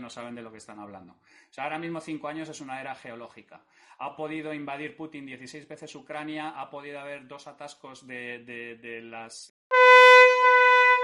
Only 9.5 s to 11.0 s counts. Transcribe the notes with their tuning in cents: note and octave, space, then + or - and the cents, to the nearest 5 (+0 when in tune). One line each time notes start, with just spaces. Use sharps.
B4 +30
B4 +15